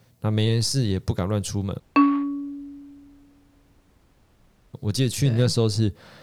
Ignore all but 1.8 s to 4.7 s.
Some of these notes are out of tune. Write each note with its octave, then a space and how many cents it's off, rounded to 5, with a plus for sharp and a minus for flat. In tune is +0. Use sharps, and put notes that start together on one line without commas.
C#4 +40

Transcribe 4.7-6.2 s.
我记得去你那时候是